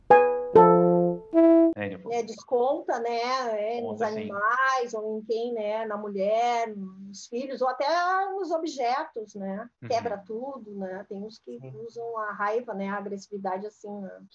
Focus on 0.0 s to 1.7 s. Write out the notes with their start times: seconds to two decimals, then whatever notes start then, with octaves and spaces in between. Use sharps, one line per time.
0.10 B4 G#5
0.56 F3 A4
1.34 E4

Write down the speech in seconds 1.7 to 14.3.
Né? Ele... É, desconta, né? É, nos animais, ou em quem, né? Na mulher, nos filhos, ou até nos objetos, né? Uhum. Quebra tudo, né? Tem uns que Sim. usam a raiva, né? A agressividade assim, né?